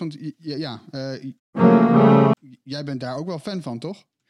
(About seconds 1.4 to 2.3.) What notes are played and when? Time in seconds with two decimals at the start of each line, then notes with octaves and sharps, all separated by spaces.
1.56 C#3 F3 F#3 A3 A#3
1.90 C#3 F3 G3 A3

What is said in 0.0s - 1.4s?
Want ja, eh,